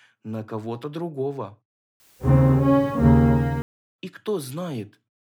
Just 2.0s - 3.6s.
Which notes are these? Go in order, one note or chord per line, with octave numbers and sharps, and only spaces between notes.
D#2 C#3 C4
C#4
D#2 C#3 A#3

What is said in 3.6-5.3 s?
И кто знает,